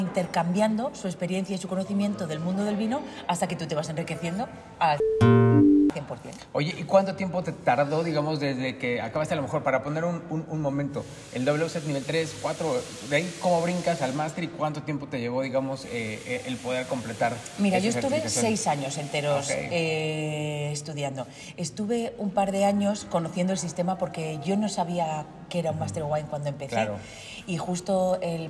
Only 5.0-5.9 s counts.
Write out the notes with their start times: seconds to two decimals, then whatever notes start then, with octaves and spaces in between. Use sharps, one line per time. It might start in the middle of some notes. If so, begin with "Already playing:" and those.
Already playing: A4
5.21 A#2 G4
5.52 D4